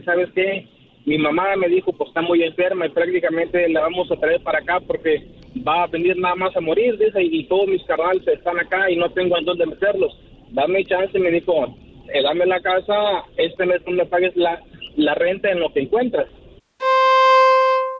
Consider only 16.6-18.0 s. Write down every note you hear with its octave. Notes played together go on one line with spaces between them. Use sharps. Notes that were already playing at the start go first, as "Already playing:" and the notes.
C5